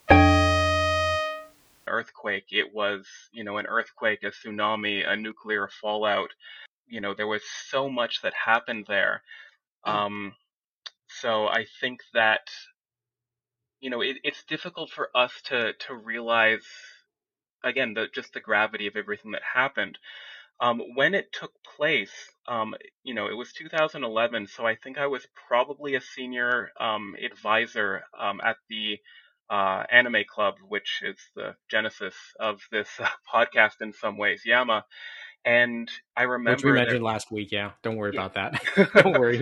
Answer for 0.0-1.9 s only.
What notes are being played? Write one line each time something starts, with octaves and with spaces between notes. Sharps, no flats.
F2 D4 A4 C#5 D#5 G5 G#6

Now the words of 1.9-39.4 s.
earthquake; it was you know an earthquake, a tsunami, a nuclear fallout. You know there was so much that happened there. Um, so I think that you know, it, it's difficult for us to to realize again the just the gravity of everything that happened. Um, when it took place, um, you know, it was 2011, so I think I was probably a senior um, advisor um, at the uh, Anime Club, which is the genesis of this uh, podcast in some ways, Yama. And I remember Which we mentioned last week. Yeah, don't worry Yeah. about that. don't worry.